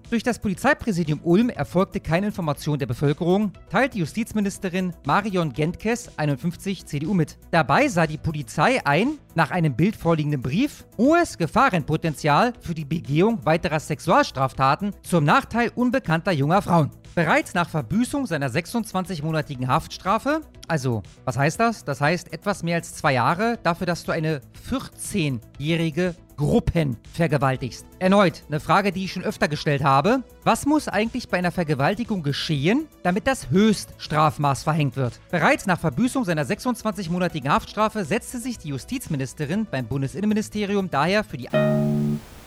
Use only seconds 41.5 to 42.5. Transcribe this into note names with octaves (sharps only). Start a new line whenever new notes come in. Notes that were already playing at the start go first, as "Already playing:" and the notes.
D2 D#5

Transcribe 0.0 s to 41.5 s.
Durch das Polizeipräsidium Ulm erfolgte keine Information der Bevölkerung, teilt die Justizministerin Marion Gentkes, 51 CDU mit. Dabei sah die Polizei ein, nach einem Bild vorliegenden Brief, hohes Gefahrenpotenzial für die Begehung weiterer Sexualstraftaten zum Nachteil unbekannter junger Frauen. Bereits nach Verbüßung seiner 26-monatigen Haftstrafe, also was heißt das? Das heißt etwas mehr als zwei Jahre dafür, dass du eine 14-jährige Gruppen vergewaltigst. Erneut eine Frage, die ich schon öfter gestellt habe. Was muss eigentlich bei einer Vergewaltigung geschehen, damit das Höchststrafmaß verhängt wird? Bereits nach Verbüßung seiner 26-monatigen Haftstrafe setzte sich die Justizministerin beim Bundesinnenministerium daher für die